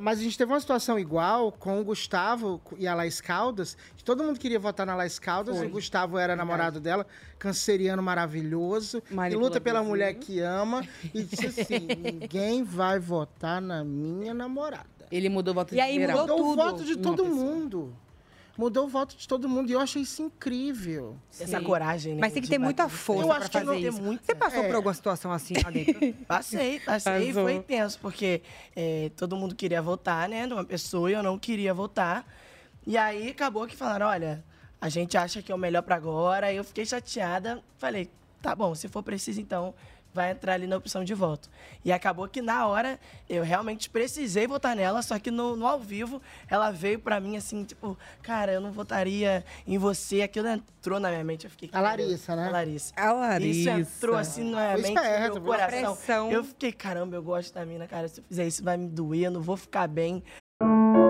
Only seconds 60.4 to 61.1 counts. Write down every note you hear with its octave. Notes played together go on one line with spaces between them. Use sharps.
A3
F4 C#5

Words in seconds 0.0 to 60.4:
Mas a gente teve uma situação igual com o Gustavo e a Laís Caldas, que todo mundo queria votar na Laís Caldas, Foi. o Gustavo era namorado dela, canceriano maravilhoso, que luta pela mulher que ama, e disse assim, ninguém vai votar na minha namorada. Ele mudou o voto E aí geral. mudou Mudou o tudo voto de todo pessoa. mundo. Mudou o voto de todo mundo e eu achei isso incrível. Essa Sim. coragem, né? Mas tem que de ter muita força Eu pra acho que fazer não tem isso. muita. Você passou É. por alguma situação assim lá dentro? Passei, passei, Arrasou. foi tenso, porque é, todo mundo queria votar, né, numa pessoa e eu não queria votar. E aí acabou que falaram, olha, a gente acha que é o melhor pra agora. Aí eu fiquei chateada, falei, tá bom, se for preciso então, vai entrar ali na opção de voto. E acabou que na hora eu realmente precisei votar nela, só que no, no ao vivo ela veio pra mim assim, tipo, cara, eu não votaria em você. Aquilo entrou na minha mente, eu fiquei... A Larissa, né? A Larissa. A Larissa. Isso entrou assim na Foi mente, esperta, no meu coração. pressão. Eu fiquei, caramba, eu gosto da mina, cara. Se eu fizer isso, vai me doer, eu não vou ficar bem.